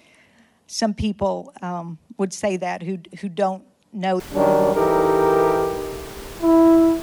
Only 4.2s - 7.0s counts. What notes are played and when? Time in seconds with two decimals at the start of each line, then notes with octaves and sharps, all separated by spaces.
4.33 D#3 F#3 G3 C#4 D4
4.75 E3 D#4 G4 A4 A#4
6.42 E4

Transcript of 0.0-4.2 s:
some people um, would say that who, who don't know